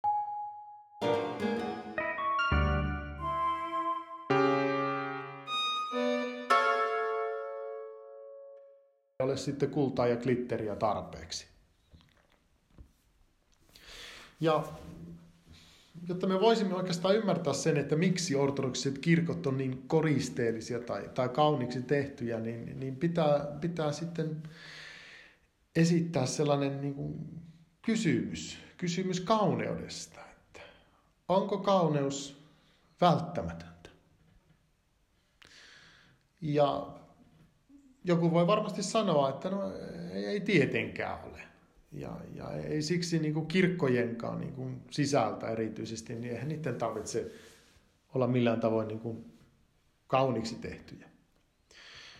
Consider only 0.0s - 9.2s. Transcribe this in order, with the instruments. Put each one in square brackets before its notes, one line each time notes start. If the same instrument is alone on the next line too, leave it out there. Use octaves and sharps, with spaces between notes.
[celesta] G#5
[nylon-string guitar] B2 F3 B3 D4 A#4 F5
C4 F#4
G#3 A#3
E2 F#5
[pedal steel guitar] E4 D#5
C#6
[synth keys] F6
[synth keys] D2 [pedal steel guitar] G3 D5 F#5
[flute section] E4 C6
[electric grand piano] C#3 G4
[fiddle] D#6
B3 D5
[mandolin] A4 C#5 F5 C#6